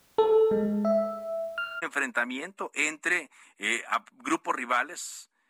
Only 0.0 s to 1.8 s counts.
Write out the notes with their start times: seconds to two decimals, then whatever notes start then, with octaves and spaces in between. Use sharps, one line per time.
0.18 A4
0.51 G#3
0.85 E5
1.58 F6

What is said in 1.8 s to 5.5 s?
enfrentamiento entre eh, grupos rivales,